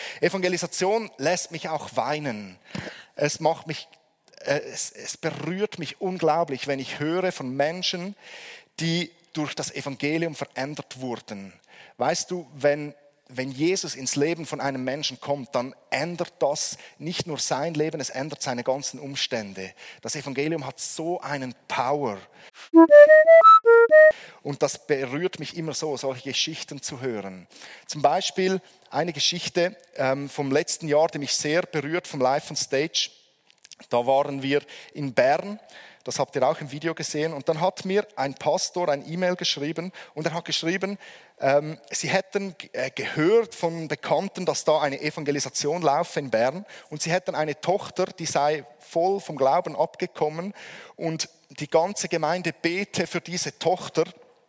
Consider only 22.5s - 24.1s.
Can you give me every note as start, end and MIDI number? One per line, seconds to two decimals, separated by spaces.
22.74 22.84 64
22.90 23.06 74
23.08 23.24 75
23.26 23.40 76
23.43 23.56 88
23.65 23.85 70
23.90 24.08 75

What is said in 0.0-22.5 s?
Evangelisation lässt mich auch weinen. Es macht mich, es, es berührt mich unglaublich, wenn ich höre von Menschen, die durch das Evangelium verändert wurden. Weißt du, wenn wenn Jesus ins Leben von einem Menschen kommt, dann ändert das nicht nur sein Leben, es ändert seine ganzen Umstände. Das Evangelium hat so einen Power